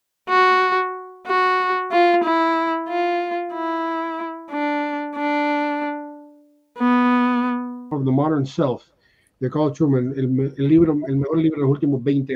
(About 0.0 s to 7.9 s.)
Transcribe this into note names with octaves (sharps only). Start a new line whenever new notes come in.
F#4
F#4
F4
E4
F4
E4
D4
D4
B3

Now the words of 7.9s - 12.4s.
of the Modern Self, de Carl Truman, el, el libro, el mejor libro de los últimos 20